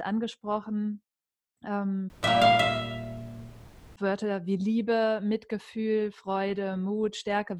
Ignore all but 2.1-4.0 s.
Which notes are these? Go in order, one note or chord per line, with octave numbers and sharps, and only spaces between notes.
A#2 G3 A#3 E5
F5
E5